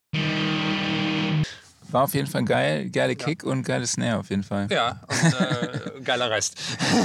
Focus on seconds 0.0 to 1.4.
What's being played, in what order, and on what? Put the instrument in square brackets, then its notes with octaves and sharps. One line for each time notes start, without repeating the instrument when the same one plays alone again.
[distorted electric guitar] D#3 G3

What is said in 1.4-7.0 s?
War auf jeden Fall geil. Geile Kick und geile Snare auf jeden Fall. Ja, und äh, geiler Rest.